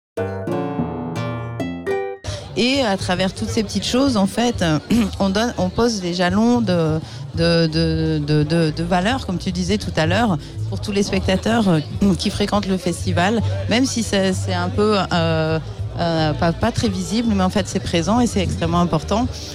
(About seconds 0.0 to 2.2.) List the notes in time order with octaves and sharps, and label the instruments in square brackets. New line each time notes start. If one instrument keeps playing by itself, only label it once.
[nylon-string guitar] G2 [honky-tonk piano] A#4 E5 F#6
[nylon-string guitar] A#2 D3 [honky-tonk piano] F3 C#4
[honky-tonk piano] E2
[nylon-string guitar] A#2
[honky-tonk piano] F2 [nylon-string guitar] E5
[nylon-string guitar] G4 B4 G5 [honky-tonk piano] A#6